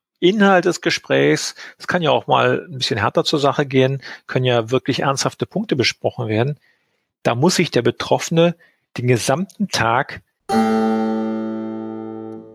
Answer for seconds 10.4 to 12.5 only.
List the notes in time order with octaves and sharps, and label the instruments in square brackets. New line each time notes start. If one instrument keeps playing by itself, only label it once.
[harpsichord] A2 G4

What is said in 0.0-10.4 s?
Inhalt des Gesprächs, es kann ja auch mal ein bisschen härter zur Sache gehen, können ja wirklich ernsthafte Punkte besprochen werden. Da muss sich der Betroffene den gesamten Tag